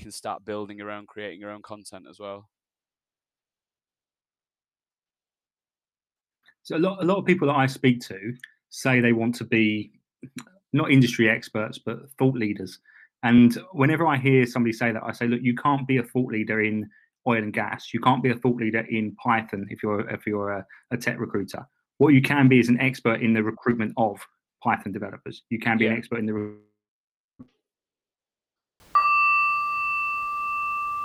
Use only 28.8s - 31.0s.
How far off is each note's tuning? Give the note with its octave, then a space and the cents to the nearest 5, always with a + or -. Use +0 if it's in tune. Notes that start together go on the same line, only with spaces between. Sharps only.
D6 +0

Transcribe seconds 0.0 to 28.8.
can start building your own creating your own content as well. So a lot, a lot of people that i speak to say they want to be not industry experts but thought leaders. And whenever i hear somebody say that i say look you can't be a thought leader in oil and gas. You can't be a thought leader in python if you're if you're a, a tech recruiter what you can be is an expert in the recruitment of Python developers. You can be yeah. an expert in the